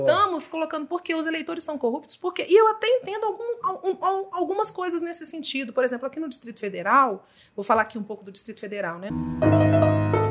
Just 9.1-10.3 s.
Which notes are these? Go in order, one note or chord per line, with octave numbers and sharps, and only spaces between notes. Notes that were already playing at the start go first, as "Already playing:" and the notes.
Already playing: E2 D#3
G#2 D#3 D#5
E5
D#5
E5
D#5
A4